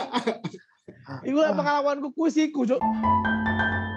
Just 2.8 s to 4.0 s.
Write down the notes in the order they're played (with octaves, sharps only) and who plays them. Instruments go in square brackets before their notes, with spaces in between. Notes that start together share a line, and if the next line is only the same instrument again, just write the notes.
[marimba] A3 [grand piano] A5
[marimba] F#2 [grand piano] B5
[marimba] A3 [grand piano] G6
[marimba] F#2 [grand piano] A6
[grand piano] G6
[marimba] F#2 [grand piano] A6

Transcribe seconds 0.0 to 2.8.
Iku lah pengalamanku kuis iku, Cuk.